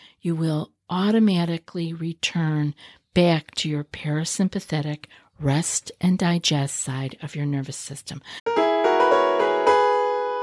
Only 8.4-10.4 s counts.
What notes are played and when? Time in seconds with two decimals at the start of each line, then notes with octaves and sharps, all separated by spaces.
8.46 A#4
8.56 E4 G#4
8.84 F#4 A#4
9.00 B4
9.11 A#4 C#5
9.39 G#4 B4
9.67 G#4 B4